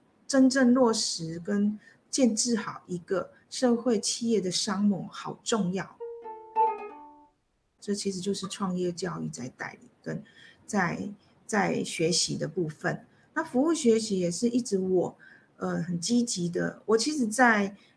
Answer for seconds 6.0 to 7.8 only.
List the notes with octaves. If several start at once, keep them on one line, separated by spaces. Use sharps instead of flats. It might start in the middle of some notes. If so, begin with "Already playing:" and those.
Already playing: A#4 A#5
F4 A4
F4 A4 A#4 A5
G5
G#4 G#5
G#4 G#5
D4 F#4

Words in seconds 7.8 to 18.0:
这其实就是创业教育在带领跟在在学习的部分。那服务学习也是一直我呃很积极的。我其实，在